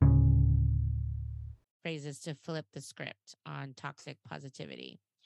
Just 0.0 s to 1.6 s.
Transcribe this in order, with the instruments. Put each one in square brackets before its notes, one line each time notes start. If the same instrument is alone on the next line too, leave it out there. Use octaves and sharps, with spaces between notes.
[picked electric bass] D1 C#3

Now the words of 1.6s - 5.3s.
phrases to flip the script on toxic positivity.